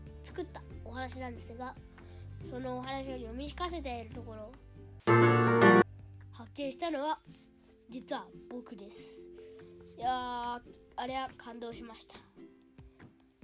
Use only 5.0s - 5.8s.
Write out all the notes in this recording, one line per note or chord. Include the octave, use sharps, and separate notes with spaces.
A#2 A4 C5 F5
D4 F#4 C#5
A#4
F3 G3 F#4 D5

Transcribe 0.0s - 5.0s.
作ったお話なんですがそのお話を読み聞かせているところ